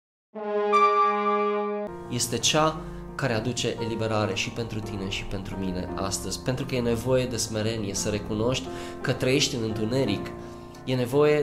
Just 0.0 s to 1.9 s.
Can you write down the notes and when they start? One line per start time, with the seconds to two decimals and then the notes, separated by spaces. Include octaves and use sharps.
0.36 G#3
0.73 D6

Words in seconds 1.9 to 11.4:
este cea care aduce eliberare și pentru tine și pentru mine astăzi. Pentru că e nevoie de smerenie să recunoști că trăiești în întuneric. E nevoie